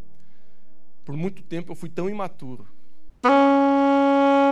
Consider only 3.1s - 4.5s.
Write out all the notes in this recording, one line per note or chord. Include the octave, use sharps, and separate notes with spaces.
B3
C#4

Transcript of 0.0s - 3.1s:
Por muito tempo eu fui tão imaturo,